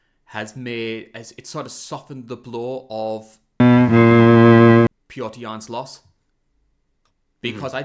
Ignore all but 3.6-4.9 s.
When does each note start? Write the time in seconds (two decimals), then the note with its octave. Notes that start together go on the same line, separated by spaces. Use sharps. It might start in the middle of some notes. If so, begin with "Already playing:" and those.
Already playing: B2
3.92 A#2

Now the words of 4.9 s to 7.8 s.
Petr Yan's loss. Because mm-hmm.